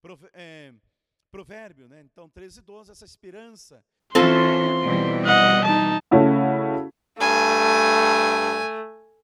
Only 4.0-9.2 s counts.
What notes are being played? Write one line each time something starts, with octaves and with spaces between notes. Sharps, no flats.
E3 C4 C#4 F4 A4 C6
B2 E3 G3
D#5 F#5
D#4 A5
C#3 A3 C#4 E4 F#4
G2 A3 G#5